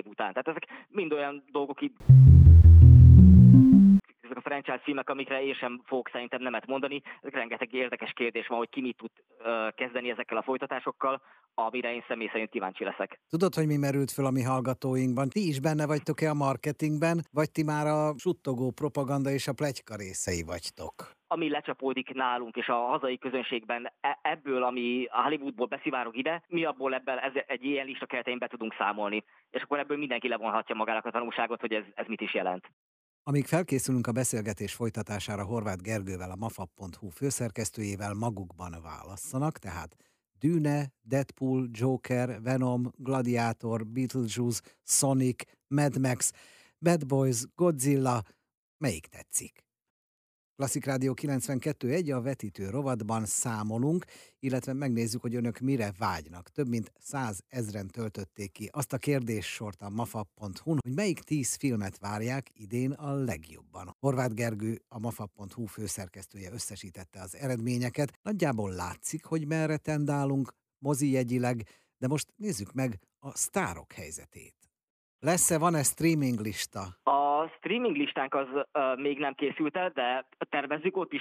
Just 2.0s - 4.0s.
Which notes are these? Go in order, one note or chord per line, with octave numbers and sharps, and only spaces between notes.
C3
E2
E2
E2
B2
E2
F#3
B2
C4
G3